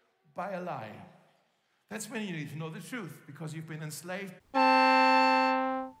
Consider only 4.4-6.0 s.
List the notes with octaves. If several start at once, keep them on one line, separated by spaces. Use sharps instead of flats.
C4 A5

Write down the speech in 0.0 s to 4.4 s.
by a lie. That's when you need to know the truth because you've been enslaved